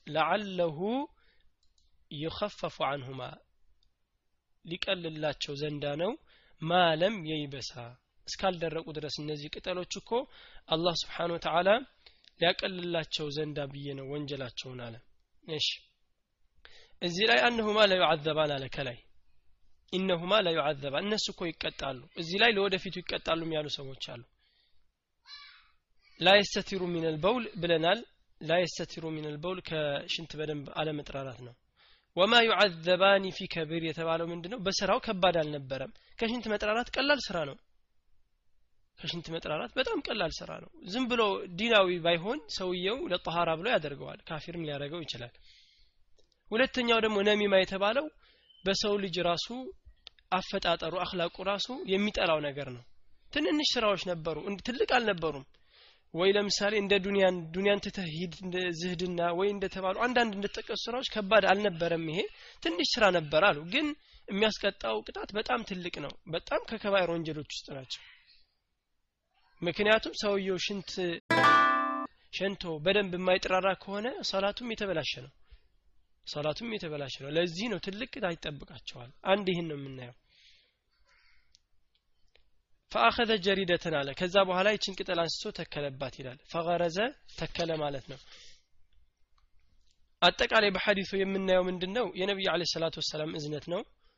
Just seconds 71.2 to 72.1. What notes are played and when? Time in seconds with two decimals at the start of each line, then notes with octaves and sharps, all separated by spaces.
71.31 E4
71.37 C4
71.43 D4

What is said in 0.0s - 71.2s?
ለዓለሁ ይኸፈፉ አንሁማ ሊቀልላቸው ዘንዳ ነው። ማለም የይበሳ እስካልደረቁ ድረስ እነዚህ ቅጠሎች እኮ አላህ ስብሓን ወተዓላ ሊያቀልላቸው ዘንዳ ብዬ ነው ወንጀላቸውን አለ እሺ። እዚህ ላይ አነሁማ ለዩዓዘባን አለ ከላይ። ኢነሁማ ለዩዓዘባን እነሱ እኮ ይቀጣሉ። እዚህ ላይ ለወደፊቱ ይቀጣሉ ያሉ ሰዎች አሉ። لا يستتر من البول ብለናል። لا يستتر من البول ከሽንት በደንብ አለመጥራራት ነው። وما يعذبان في كبير የተባለው ምንድ ነው በስራው ከባድ አልነበረም። ከሽንት መጥራራት ቀላል ስራ ነው ከሽንት መጥራራት በጣም ቀላል ስራ ነው። ዝም ብሎ ዲናዊ ባይሆን ሰውየው ለጠሃራ ብሎ ያደርገዋል ካፊርም ሊያደርገው ይችላል። ሁለተኛው ደግሞ ነሚማ የተባለው በሰው ልጅ ራሱ አፈጣጠሩ አኽላቁ ራሱ የሚጠላው ነገር ነው። ትንንሽ ስራዎች ነበሩ ትልቅ አልነበሩም። ወይ ለምሳሌ እንደ ዱንያን ዱንያን ትተህ ሂድ ዝህድና ወይ እንደተባሉ አንዳንድ እንደተጠቀሱ ስራዎች ከባድ አልነበረም ይሄ። ትንሽ ስራ ነበር አሉ ግን የሚያስቀጣው ቅጣት በጣም ትልቅ ነው። በጣም ከከባይር ወንጀሎች ውስጥ ናቸው ምክንያቱም ሰውየው ሽንት